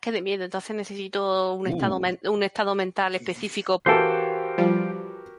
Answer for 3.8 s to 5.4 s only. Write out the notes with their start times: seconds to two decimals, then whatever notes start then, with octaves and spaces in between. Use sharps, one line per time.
3.86 E3 F#4 G4 A4 A#4 C5 F5 G5
4.58 F3 G3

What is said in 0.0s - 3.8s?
es que de miedo, entonces necesito un Uh. estado un estado mental específico